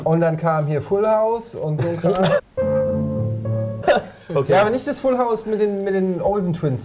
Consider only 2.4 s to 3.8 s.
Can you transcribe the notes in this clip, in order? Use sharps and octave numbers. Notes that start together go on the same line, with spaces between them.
F#2 D3 F3 A3 C5
F#2 D3 F3 A3
A2 F#3 A3
A2 F#3 A3 C#5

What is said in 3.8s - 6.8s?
Okay. Ja, aber nicht das Full House mit den, mit den Olsen Twins.